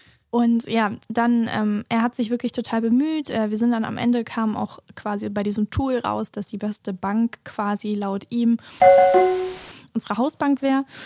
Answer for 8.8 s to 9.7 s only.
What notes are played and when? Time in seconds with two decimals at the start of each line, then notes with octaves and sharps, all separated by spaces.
8.82 C#5 F#5
8.98 F#5
9.14 F#4 F#5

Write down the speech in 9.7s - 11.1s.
unsere Hausbank wäre.